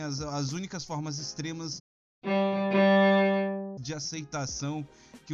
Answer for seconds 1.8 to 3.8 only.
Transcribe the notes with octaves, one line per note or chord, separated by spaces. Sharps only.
G3
G3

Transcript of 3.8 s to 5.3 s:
de aceitação que